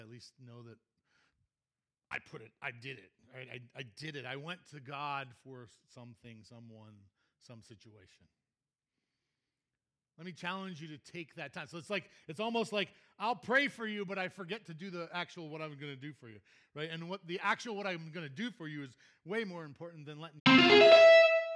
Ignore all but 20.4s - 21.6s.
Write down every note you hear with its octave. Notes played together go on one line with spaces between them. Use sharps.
C4
F4
G#4
E5
E5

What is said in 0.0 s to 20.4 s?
at least know that I put it, I did it, right? I, I did it. I went to God for something, someone, some situation. Let me challenge you to take that time. So it's like, it's almost like I'll pray for you, but I forget to do the actual what I'm going to do for you, right? And what the actual what I'm going to do for you is way more important than letting